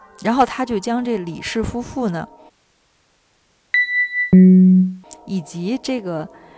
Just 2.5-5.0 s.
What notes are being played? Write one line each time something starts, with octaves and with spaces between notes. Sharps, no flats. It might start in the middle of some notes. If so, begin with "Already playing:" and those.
B6
F#3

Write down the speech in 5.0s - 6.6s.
以及这个